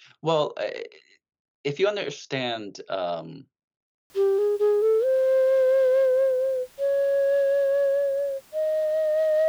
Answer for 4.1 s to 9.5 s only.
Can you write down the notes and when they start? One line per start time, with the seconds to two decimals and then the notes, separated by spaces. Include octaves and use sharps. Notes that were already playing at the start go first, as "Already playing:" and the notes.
4.16 G4
4.38 G#4
4.59 G#4
4.82 A4
5.04 C5
6.79 C#5
8.54 D#5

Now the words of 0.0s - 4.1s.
well, if you understand um,